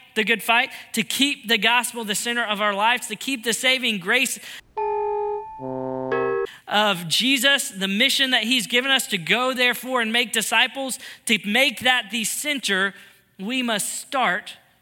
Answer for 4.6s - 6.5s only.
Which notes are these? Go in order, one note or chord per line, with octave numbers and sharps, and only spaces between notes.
G#4 A5
C3
G4 A#4 G#6